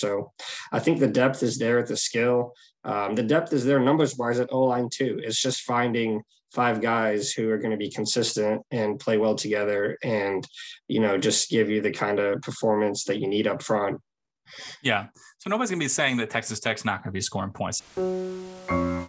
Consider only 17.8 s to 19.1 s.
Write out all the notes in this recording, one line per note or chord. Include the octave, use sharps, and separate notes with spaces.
F#3
F2 C#5 C#6 C7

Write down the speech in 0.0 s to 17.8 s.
So I think the depth is there at the skill. Um, the depth is there numbers wise at O line too. It's just finding five guys who are going to be consistent and play well together and, you know, just give you the kind of performance that you need up front. Yeah. So nobody's going to be saying that Texas Tech's not going to be scoring points